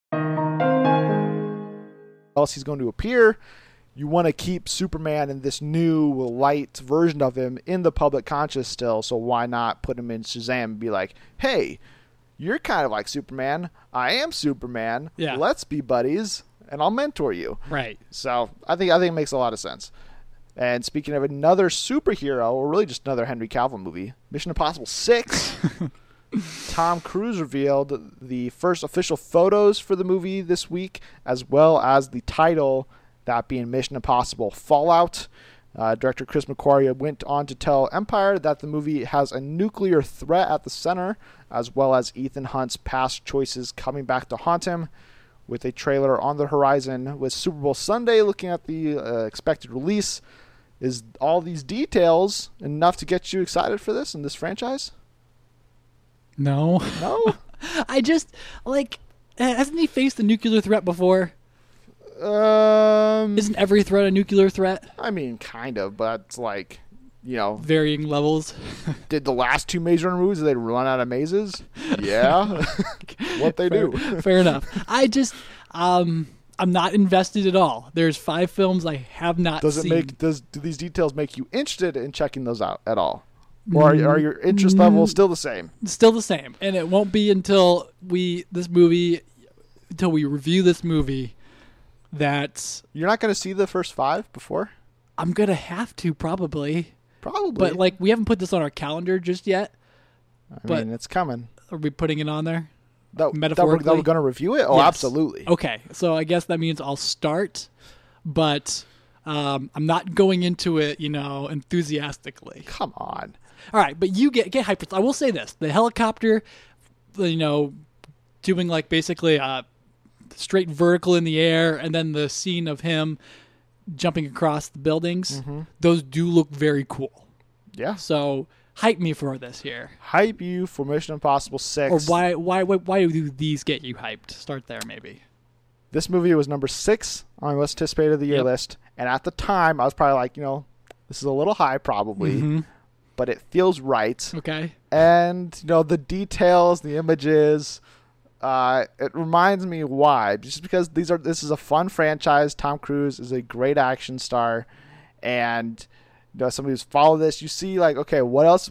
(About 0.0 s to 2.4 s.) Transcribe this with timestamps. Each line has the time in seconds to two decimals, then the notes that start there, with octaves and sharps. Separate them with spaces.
0.12 D#3 D#5
0.36 D#3 A#5
0.60 C4 F5
0.84 D#3 G#5
1.08 G#3